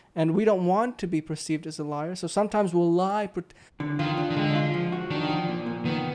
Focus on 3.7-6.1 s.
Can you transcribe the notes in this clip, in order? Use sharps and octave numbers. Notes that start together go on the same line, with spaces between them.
D3
D#3 F4
D4
D#3
D3 G#3
F4
F3
F#4
D#3 D4
F3
A#2
A#2
D#3 B3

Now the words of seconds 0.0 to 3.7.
and we don't want to be perceived as a liar so sometimes we'll lie per-